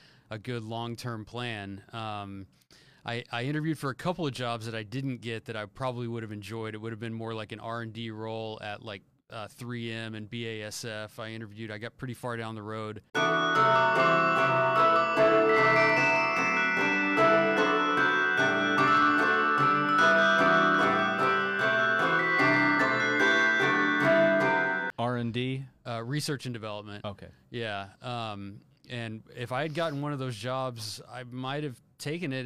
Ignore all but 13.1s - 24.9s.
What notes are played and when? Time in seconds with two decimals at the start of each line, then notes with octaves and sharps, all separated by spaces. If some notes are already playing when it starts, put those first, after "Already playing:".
13.15 E3 B3 D4 F#4 A4 F#6
13.55 C3 F#3 A3 E6
13.76 D6
13.95 E3 G3 C4 F#4 C5 D6
14.36 C3 F#3 B3 E4 G4
14.76 A3 E4 B4 E6
14.96 D6
15.16 D3 F#3 A3 E4 A4
15.49 B6
15.56 C3 E3 A3 D4 C7
15.76 D7
15.90 D7
15.97 F#3 B3 E4 E7
16.16 D7
16.36 F#3 A3 C4 E7
16.57 F#6
16.77 G3 B3 D4
17.17 D3 G3 B3 E4 A4 E6
17.57 F#3 B3 D4 A4 C5 F#6
17.97 F#3 B3 F#4 G6
18.37 A2 G3 D4 A4 F#6
18.78 B2 F#3 A3 D4 G4 D6
18.88 E6
18.97 D6
19.18 A3 D4 F#4 A4 C5
19.58 D3 G3 D4 E6
19.89 E6
19.98 G3 B3 E4 G4 B4 F#6
20.18 G6
20.38 E3 G3 B3 D4 F#4
20.75 F#6
20.78 A2 G3 B3 E4 B4 E6
20.99 D6
21.19 G3 D4 G4 C5 E6
21.59 B2 A3 C4 G6
21.79 F#6
21.99 E3 B3 F#4 C5
22.19 B6
22.39 C3 E3 G3 D4 G4 C7
22.79 B2 A3 D4 A4 C5 A6
23.00 F#6
23.20 A3 E4 G4 B4 G6
23.60 F#3 A3 D4 G4
24.00 D3 G3 B3 E4
24.40 F#3 C4 G4 B4